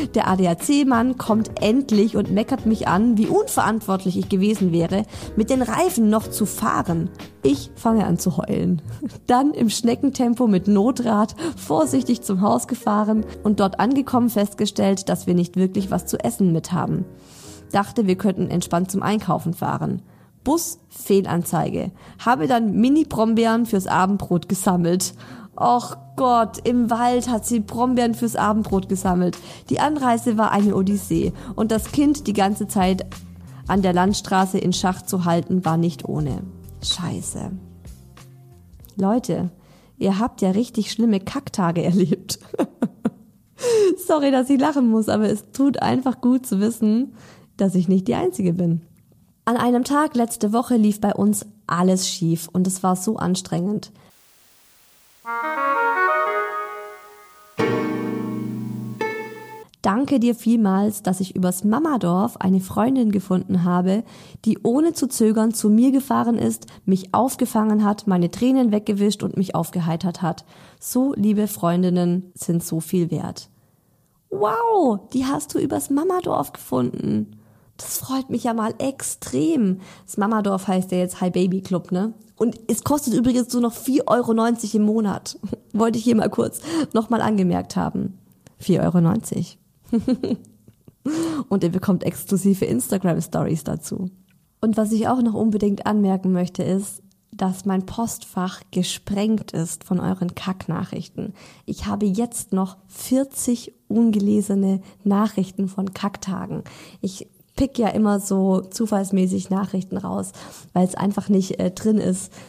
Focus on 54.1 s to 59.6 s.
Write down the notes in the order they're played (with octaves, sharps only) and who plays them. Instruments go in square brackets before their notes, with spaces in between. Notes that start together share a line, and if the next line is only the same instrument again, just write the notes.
[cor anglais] A#3
D#4
C#4
A#4
F#4
D#5
G#4
[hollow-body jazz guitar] B2 G3 A3 D#4 A4 A#4
A4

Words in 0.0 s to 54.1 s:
Der ADAC-Mann kommt endlich und meckert mich an, wie unverantwortlich ich gewesen wäre, mit den Reifen noch zu fahren. Ich fange an zu heulen. Dann im Schneckentempo mit Notrad vorsichtig zum Haus gefahren und dort angekommen festgestellt, dass wir nicht wirklich was zu essen mit haben dachte, wir könnten entspannt zum Einkaufen fahren. Bus Fehlanzeige. Habe dann Mini-Brombeeren fürs Abendbrot gesammelt. Och Gott, im Wald hat sie Brombeeren fürs Abendbrot gesammelt. Die Anreise war eine Odyssee und das Kind die ganze Zeit an der Landstraße in Schach zu halten war nicht ohne. Scheiße. Leute, ihr habt ja richtig schlimme Kacktage erlebt. Sorry, dass ich lachen muss, aber es tut einfach gut zu wissen, dass ich nicht die Einzige bin. An einem Tag letzte Woche lief bei uns alles schief und es war so anstrengend.